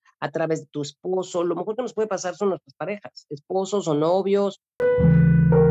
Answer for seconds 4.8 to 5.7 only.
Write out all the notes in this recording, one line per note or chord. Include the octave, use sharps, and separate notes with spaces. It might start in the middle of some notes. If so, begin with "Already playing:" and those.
Already playing: B4
D#2 C#3 E3 G#3
A#4